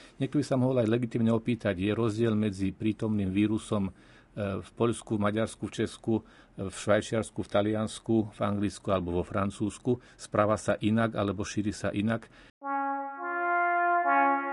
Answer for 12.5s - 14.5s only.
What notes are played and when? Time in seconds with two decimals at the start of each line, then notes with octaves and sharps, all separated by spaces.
12.63 C#4
13.19 F4
14.05 C#4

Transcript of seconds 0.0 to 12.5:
niekto by sa mohol aj legitimne opýtať, je rozdiel medzi prítomným vírusom e, v Poľsku, v Maďarsku, v Česku, v Švajčiarsku, v Taliansku, v Anglicku alebo vo Francúzsku. Správa sa inak alebo šíri sa inak.